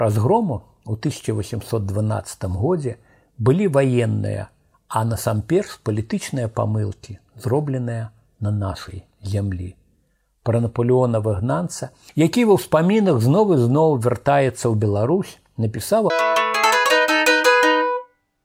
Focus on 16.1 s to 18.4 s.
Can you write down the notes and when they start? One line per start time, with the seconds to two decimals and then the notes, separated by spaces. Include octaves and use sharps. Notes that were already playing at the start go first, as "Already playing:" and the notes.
Already playing: E4 B4
16.19 A3
16.36 A3
16.54 G#4
16.64 A4
16.72 G#4 B4
16.86 C#5
16.90 D#4 B4
17.08 D#4 A4
17.26 D#4 B4
17.44 G#4 B4
17.63 D#4